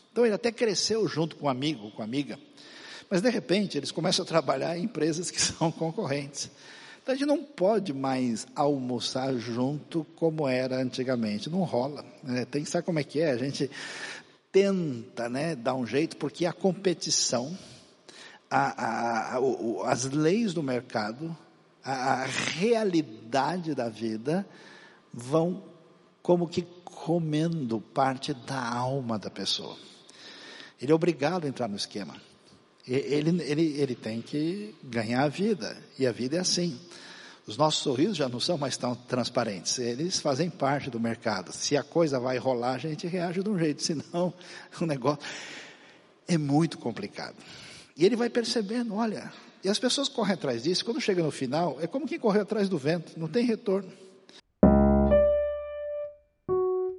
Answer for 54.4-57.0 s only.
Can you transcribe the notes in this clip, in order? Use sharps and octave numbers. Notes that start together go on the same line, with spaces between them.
C#2
D5
F#4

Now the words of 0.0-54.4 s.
Então ele até cresceu junto com um amigo, com amiga. Mas de repente eles começam a trabalhar em empresas que são concorrentes. Então a gente não pode mais almoçar junto como era antigamente. Não rola. Né? Tem que saber como é que é. A gente tenta né, dar um jeito, porque a competição, a, a, a, as leis do mercado, a realidade da vida vão como que comendo parte da alma da pessoa. Ele é obrigado a entrar no esquema. Ele, ele, ele tem que ganhar a vida. E a vida é assim. Os nossos sorrisos já não são mais tão transparentes. Eles fazem parte do mercado. Se a coisa vai rolar, a gente reage de um jeito. Senão, o negócio é muito complicado. E ele vai percebendo, olha, e as pessoas correm atrás disso. Quando chega no final, é como quem corre atrás do vento. Não tem retorno.